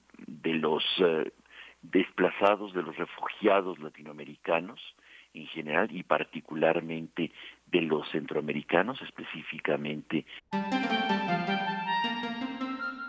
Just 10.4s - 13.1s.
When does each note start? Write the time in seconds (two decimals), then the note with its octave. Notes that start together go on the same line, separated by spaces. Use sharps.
10.52 G3 A5
10.71 C4 G5
10.83 A#3
10.89 A3 G5
11.08 G3 A5
11.27 F3 F5
11.47 G3 G5
11.66 A5
11.85 A#5
12.04 A#3
12.23 A#3
12.41 C4
12.60 C4 E6
12.80 F6